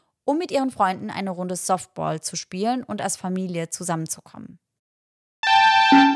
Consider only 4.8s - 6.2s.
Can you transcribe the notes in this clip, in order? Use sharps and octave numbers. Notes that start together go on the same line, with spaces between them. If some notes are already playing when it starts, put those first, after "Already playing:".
G5 A5
C#4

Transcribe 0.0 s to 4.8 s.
um mit ihren Freunden eine Runde Softball zu spielen und als Familie zusammenzukommen.